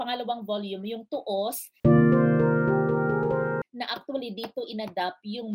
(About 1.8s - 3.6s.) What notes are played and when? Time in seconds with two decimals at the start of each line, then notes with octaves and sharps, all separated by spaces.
1.85 C3 D#3 A#3 F4 D5
2.12 C5
2.40 A#4
2.68 G4
2.89 A#4
3.09 G#4
3.23 A#4
3.31 C5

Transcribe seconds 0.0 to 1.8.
pangalawang volume, yung Tuos,